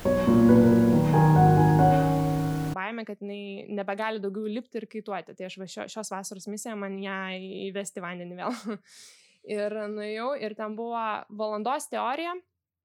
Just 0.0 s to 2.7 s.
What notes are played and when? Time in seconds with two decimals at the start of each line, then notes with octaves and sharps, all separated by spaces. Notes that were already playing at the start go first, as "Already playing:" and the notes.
0.05 B1 C#5
0.27 A#2
0.48 B1 B4
0.63 A#4
0.70 B1
0.93 D#3
1.13 D#3 G#5
1.36 G#1 F#5
1.57 D#3 G#5
1.79 C#4 F#5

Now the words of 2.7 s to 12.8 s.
baimę, kad jinai nebegali daugiau lipti ir kaituoti. Tai aš va šio, šios vasaros misija man ją įvesti vandenį vėl. ir nuėjau ir ten buvo valandos teorija